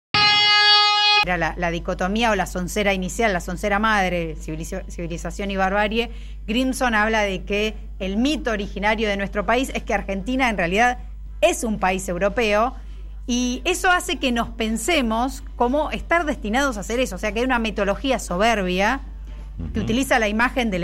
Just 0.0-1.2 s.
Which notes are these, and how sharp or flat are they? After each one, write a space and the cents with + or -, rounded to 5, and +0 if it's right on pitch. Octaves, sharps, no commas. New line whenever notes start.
G#4 +5